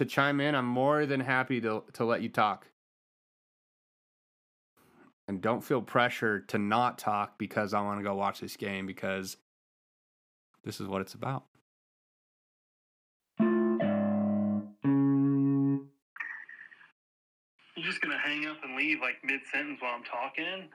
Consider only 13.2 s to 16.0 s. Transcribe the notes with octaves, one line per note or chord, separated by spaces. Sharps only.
A3 E4 F4
G#2 G#3 D5 E5
C#3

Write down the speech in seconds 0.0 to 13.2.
chime in? I'm more than happy to to let you talk. And don't feel pressure to not talk because I want to go watch this game because this is what it's about.